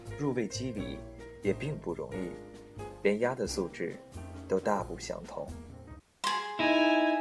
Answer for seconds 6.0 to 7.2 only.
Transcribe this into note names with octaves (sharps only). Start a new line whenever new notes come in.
G#4 C6
D#4 E4 G#5